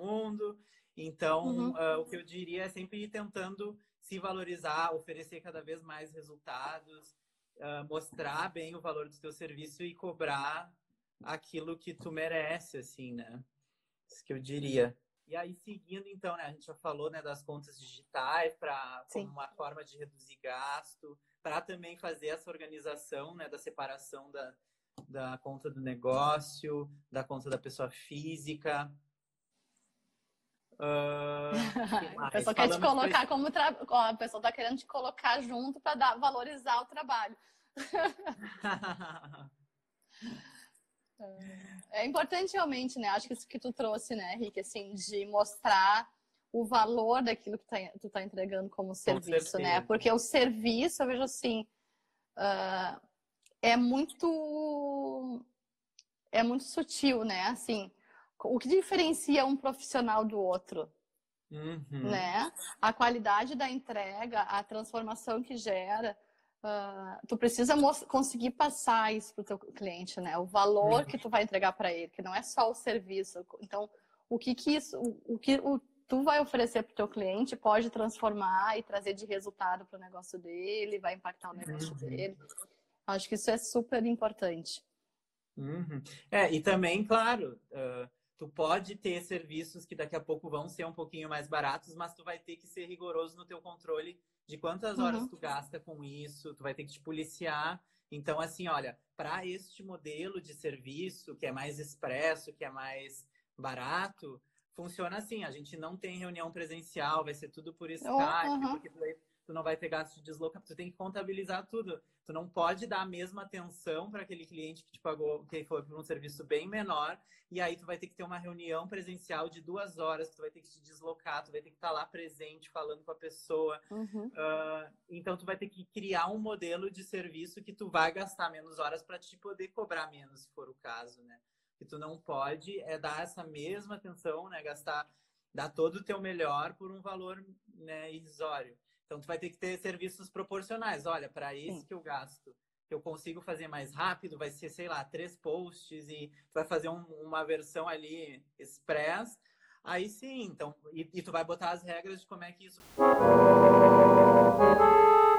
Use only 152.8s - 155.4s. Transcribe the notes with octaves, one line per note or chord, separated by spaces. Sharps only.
C4 C#4 E4 G#4 C#5
E2 A#2 G3 A#3 B4
D#2 G3 G#3 G#4 C#5 G#5
G#4 A4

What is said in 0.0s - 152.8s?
mundo. Então, uhum. uh, o que eu diria é sempre ir tentando se valorizar, oferecer cada vez mais resultados, uh, mostrar bem o valor do teu serviço e cobrar aquilo que tu merece, assim, né? Isso que eu diria. E aí, seguindo, então, né, a gente já falou né, das contas digitais para como uma forma de reduzir gasto, para também fazer essa organização né, da separação da, da conta do negócio, da conta da pessoa física. Uh, a pessoa quer te colocar como tra... a pessoa está querendo te colocar junto para valorizar o trabalho. É importante realmente, né? Acho que isso que tu trouxe, né, Rick, assim, de mostrar o valor daquilo que tá, tu tá entregando como serviço, né? Porque o serviço, eu vejo assim, uh, é muito é muito sutil, né? Assim, o que diferencia um profissional do outro, uhum. né? A qualidade da entrega, a transformação que gera. Uh, tu precisa conseguir passar isso para o teu cliente, né? O valor que tu vai entregar para ele, que não é só o serviço. Então, o que que isso, o, o que o, tu vai oferecer para o teu cliente pode transformar e trazer de resultado para o negócio dele, vai impactar o negócio uhum. dele. Acho que isso é super importante. Uhum. É, e também, claro, uh, tu pode ter serviços que daqui a pouco vão ser um pouquinho mais baratos, mas tu vai ter que ser rigoroso no teu controle de quantas horas uhum. tu gasta com isso, tu vai ter que te policiar. Então, assim, olha, para este modelo de serviço que é mais expresso, que é mais barato, funciona assim: a gente não tem reunião presencial, vai ser tudo por Skype, uhum. porque tu tu não vai ter gasto de deslocamento, tu tem que contabilizar tudo. Tu não pode dar a mesma atenção para aquele cliente que te pagou, que foi por um serviço bem menor, e aí tu vai ter que ter uma reunião presencial de duas horas, tu vai ter que te deslocar, tu vai ter que estar tá lá presente, falando com a pessoa. Uhum. Uh, então tu vai ter que criar um modelo de serviço que tu vai gastar menos horas para te poder cobrar menos, se for o caso, né? Que tu não pode é dar essa mesma atenção, né? Gastar, dar todo o teu melhor por um valor né, irrisório. Então, tu vai ter que ter serviços proporcionais. Olha, para Sim. que eu gasto, que eu consigo fazer mais rápido, vai ser, sei lá, três posts e tu vai fazer um, uma versão ali express. Aí sim, então, e, e, tu vai botar as regras de como é que isso